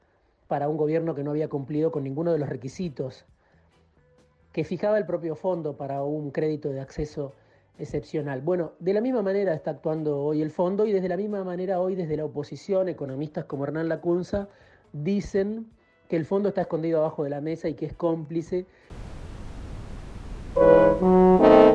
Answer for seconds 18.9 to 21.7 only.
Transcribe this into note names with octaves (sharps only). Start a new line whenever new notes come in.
G#2 E3 B4 C#5
F#3
D#3 A3 B3 C4 D#4